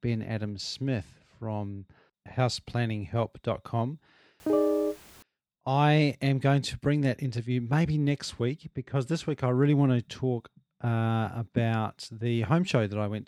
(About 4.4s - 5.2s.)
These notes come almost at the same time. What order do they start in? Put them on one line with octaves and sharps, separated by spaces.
D#4 G#4 D5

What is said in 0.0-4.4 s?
Ben Adam Smith from houseplanninghelp.com.